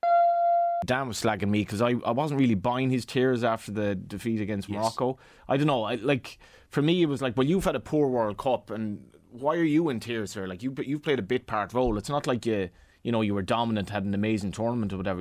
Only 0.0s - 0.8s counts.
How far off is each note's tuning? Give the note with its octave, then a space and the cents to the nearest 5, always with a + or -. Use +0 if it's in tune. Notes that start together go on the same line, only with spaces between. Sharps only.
F5 -25